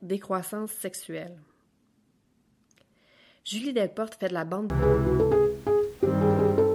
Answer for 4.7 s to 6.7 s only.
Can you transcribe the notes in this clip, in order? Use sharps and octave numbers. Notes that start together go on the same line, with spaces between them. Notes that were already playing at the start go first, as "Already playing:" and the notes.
Already playing: C#2 C3 E3
G#4
F#4
A4
G#4
G#4
G2 D#3 G3 C4 G4
G#4
G#4
A4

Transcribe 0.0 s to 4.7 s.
Décroissance sexuelle. Julie Delporte fait de la bande